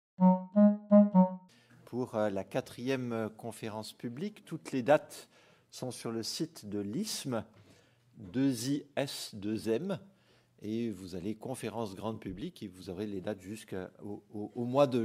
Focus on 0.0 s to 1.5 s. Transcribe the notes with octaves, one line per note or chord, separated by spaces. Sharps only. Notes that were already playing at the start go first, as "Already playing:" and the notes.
F#3
G#3
G#3
F#3